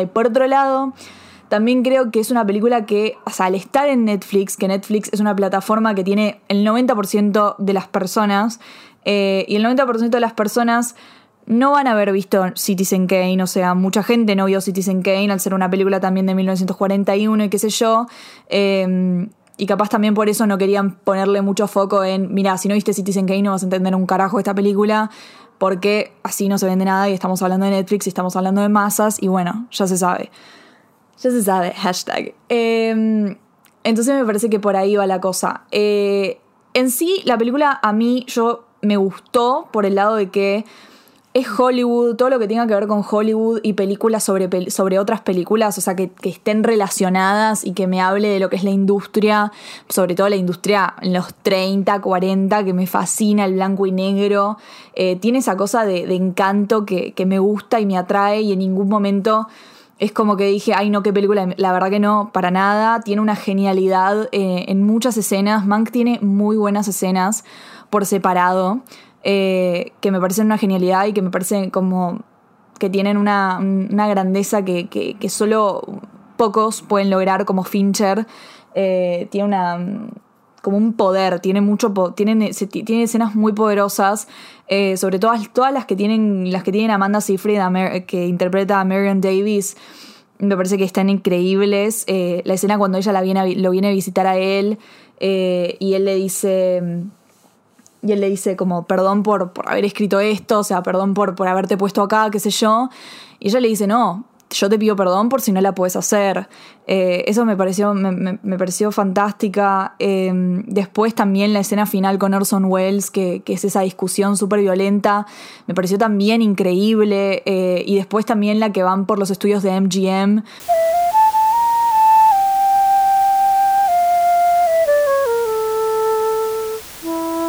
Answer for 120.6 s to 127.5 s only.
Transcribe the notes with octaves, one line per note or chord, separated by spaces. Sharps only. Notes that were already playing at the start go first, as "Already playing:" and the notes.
F5
E5
F5
A5
A5
A#5
A5
G5
F5
E5
D5
C#5
A#4
A4
E4